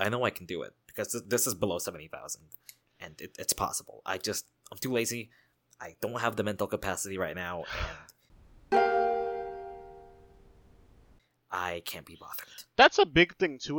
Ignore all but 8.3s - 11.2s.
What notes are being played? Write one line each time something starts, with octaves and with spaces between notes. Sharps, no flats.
G4 A#4 F5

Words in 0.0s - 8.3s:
I know I can do it because this is below seventy thousand, and it, it's possible. I just I'm too lazy. I don't have the mental capacity right now, and